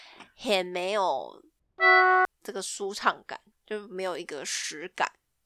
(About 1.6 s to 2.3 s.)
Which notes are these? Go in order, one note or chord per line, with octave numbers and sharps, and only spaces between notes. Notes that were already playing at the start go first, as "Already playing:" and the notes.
F#4 E5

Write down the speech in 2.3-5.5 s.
这个舒畅感，就没有一个实感，